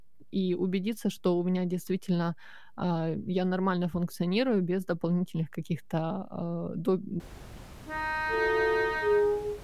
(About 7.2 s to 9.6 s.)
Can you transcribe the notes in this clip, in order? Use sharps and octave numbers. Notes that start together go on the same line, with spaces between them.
D#4
F4 F#4 A4
G#4